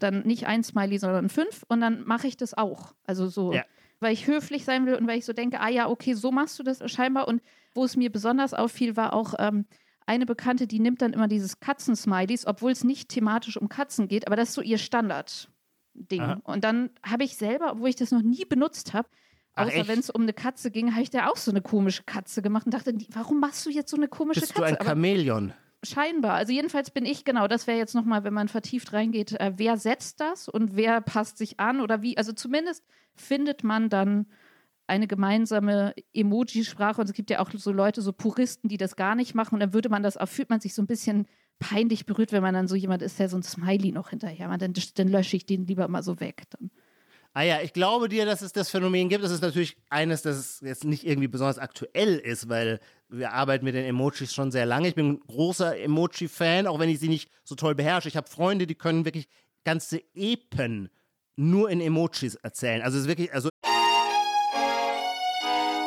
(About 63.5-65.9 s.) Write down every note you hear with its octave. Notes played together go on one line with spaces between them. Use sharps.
A#3 F4 G#4 A#5
G#5
A#3 C#4 G#4 G#5
F#5
B3 D#4 G#4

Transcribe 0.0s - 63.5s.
dann nicht ein Smiley, sondern fünf und dann mache ich das auch, also so. Ja. Weil ich höflich sein will und weil ich so denke, ah ja, okay, so machst du das scheinbar. Und wo es mir besonders auffiel, war auch ähm, eine Bekannte, die nimmt dann immer dieses Katzen-Smileys, obwohl es nicht thematisch um Katzen geht, aber das ist so ihr Standard. Ding. Aha. Und dann habe ich selber, obwohl ich das noch nie benutzt habe, außer wenn es um eine Katze ging, habe ich da auch so eine komische Katze gemacht und dachte, warum machst du jetzt so eine komische Bist Katze? Bist du ein Chamäleon? scheinbar. Also jedenfalls bin ich, genau, das wäre jetzt nochmal, wenn man vertieft reingeht, äh, wer setzt das und wer passt sich an oder wie, also zumindest findet man dann eine gemeinsame Emoji-Sprache und es gibt ja auch so Leute, so Puristen, die das gar nicht machen und dann würde man das, auch fühlt man sich so ein bisschen peinlich berührt, wenn man dann so jemand ist, der so ein Smiley noch hinterher macht. Dann, dann lösche ich den lieber mal so weg. Dann. Ah ja, ich glaube dir, dass es das Phänomen gibt. Das ist natürlich eines, das jetzt nicht irgendwie besonders aktuell ist, weil wir arbeiten mit den Emojis schon sehr lange. Ich bin ein großer Emoji-Fan, auch wenn ich sie nicht so toll beherrsche. Ich habe Freunde, die können wirklich ganze Epen nur in Emojis erzählen. Also es ist wirklich, also